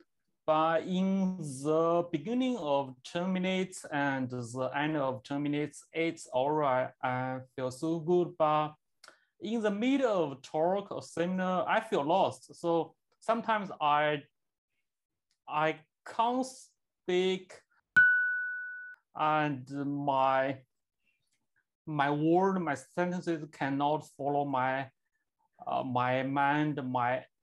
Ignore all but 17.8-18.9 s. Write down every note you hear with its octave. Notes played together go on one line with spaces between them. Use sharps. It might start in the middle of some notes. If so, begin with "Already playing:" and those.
F#6